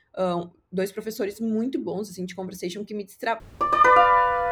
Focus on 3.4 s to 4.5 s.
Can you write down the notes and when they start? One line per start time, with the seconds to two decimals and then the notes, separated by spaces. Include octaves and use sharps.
3.61 D5
3.72 D5
3.84 B4
3.96 F5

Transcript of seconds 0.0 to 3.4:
um, dois professores muito bons, assim, de conversation, que me destra...